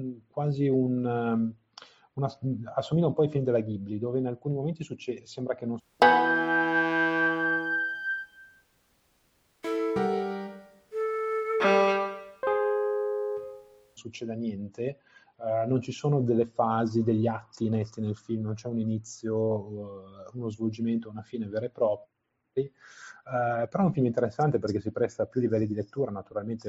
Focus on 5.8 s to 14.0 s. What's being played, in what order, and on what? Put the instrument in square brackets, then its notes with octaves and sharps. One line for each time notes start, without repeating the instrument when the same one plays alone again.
[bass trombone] E3 [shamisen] B3 F#4 [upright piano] G#5 [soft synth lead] G6
[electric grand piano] E4 [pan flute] A4
[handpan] G3 [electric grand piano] G4 A#4 F#5
[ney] A4
[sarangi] G3
[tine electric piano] G#4 C5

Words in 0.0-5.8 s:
quasi un... Um, una, assomiglia un po' ai film della Ghibli, dove in alcuni momenti succe- sembra che non